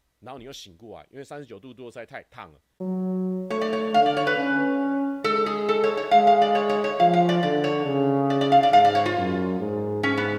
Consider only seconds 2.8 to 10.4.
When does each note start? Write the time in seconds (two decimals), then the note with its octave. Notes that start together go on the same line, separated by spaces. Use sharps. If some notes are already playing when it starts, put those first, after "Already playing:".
Already playing: F#3
3.50 A3 C#5
3.61 D5
3.73 C#5
3.94 D3 F5
4.06 D5
4.17 C#5
4.27 B4
4.37 C#4
5.24 G#3 A4
5.46 G#4
5.69 A4
5.84 C#5
5.97 C#5
6.11 G#3 F5
6.27 F5
6.42 D5
6.55 C#5
6.69 C#5
6.84 C#5
7.00 F3 F5
7.13 F5
7.29 D5
7.43 D3 D5
7.64 C#5
7.86 C#3
8.30 D5
8.41 D5
8.52 F5
8.63 D5
8.73 G#2 F5
8.85 D5
8.95 C#5
9.06 F4
9.17 F#2
9.60 G#2
10.03 G#2 C#4
10.17 B3